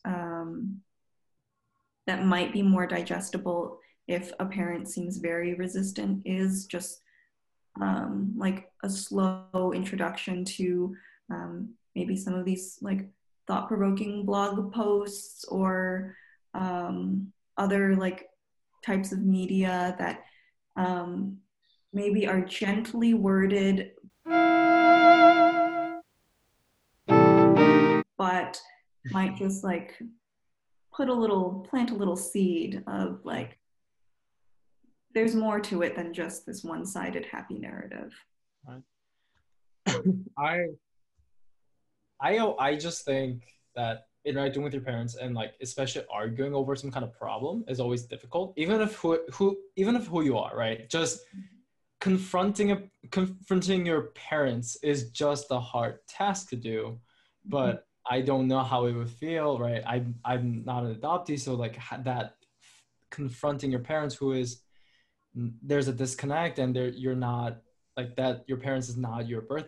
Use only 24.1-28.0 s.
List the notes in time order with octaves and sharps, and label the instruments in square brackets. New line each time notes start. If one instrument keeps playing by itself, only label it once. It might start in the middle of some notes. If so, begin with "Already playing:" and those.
[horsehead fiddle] E4 F5
[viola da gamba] A2 C3 E3 [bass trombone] G3 [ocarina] E4 [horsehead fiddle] A4
[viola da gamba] A3 D#4 G4 [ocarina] D4 [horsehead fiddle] A#4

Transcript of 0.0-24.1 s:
um, that might be more digestible if a parent seems very resistant is just um, like a slow introduction to um, maybe some of these like thought-provoking blog posts or um, other like types of media that um, maybe are gently worded